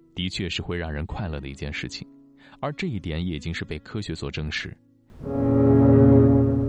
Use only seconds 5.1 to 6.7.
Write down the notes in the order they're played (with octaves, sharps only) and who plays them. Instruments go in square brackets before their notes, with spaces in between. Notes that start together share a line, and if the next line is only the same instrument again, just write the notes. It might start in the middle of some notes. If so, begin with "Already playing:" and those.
[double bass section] E2 A#2 C#3